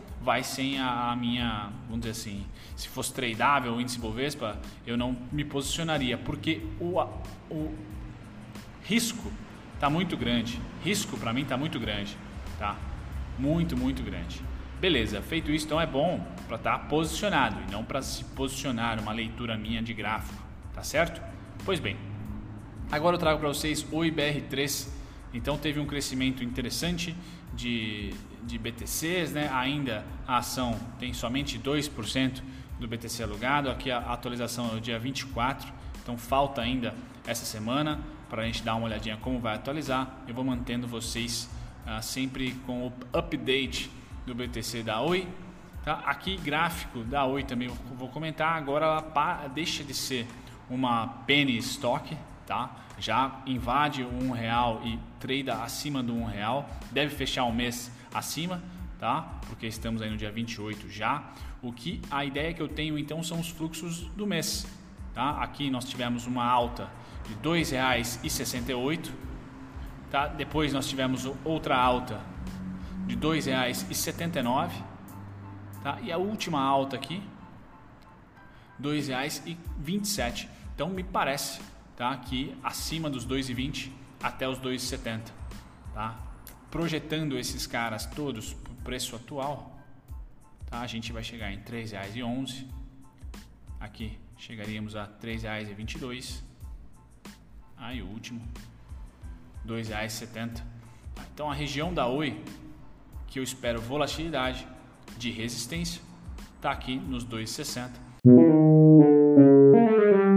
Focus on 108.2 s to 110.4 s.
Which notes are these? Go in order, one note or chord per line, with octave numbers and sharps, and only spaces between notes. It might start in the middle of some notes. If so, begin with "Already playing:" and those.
B2
E3
D#3
D3
C#3
A#3
A3
G#3
G3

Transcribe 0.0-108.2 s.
vai sem a, a, minha, vamos dizer assim, se fosse tradeável o índice Bovespa, eu não me posicionaria, porque o, o risco está muito grande. Risco para mim está muito grande, tá? Muito, muito grande. Beleza, feito isso, então é bom para estar tá posicionado e não para se posicionar uma leitura minha de gráfico, tá certo? Pois bem, agora eu trago para vocês o IBR3. Então teve um crescimento interessante de, de BTCs, né? ainda a ação tem somente 2% do BTC alugado, aqui a atualização é o dia 24, então falta ainda essa semana para a gente dar uma olhadinha como vai atualizar. Eu vou mantendo vocês ah, sempre com o update do BTC da Oi. Tá? Aqui gráfico da Oi também vou comentar, agora ela deixa de ser uma penny stock, tá? Já invade um real e trada acima do um real, deve fechar o mês acima, tá? Porque estamos aí no dia 28 já. O que a ideia que eu tenho então são os fluxos do mês, tá? Aqui nós tivemos uma alta de R$ 2,68, tá? Depois nós tivemos outra alta de R$ 2,79, tá? E a última alta aqui R$ 2,27. Então me parece tá? aqui acima dos 2,20 até os 2,70. Tá? Projetando esses caras todos para o preço atual, tá? a gente vai chegar em R$ 3,11. Aqui chegaríamos a R$ 3,22. Aí o último, R$ 2,70. Tá? Então a região da Oi, que eu espero volatilidade de resistência, está aqui nos 2,60.